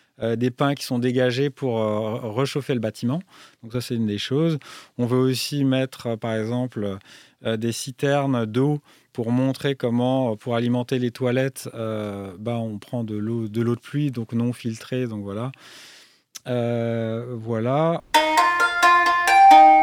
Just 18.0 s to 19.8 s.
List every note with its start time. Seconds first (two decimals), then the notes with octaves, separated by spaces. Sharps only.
18.14 D#4
18.37 F4
18.60 F5
18.83 F4
19.06 F4
19.28 G5
19.51 D#4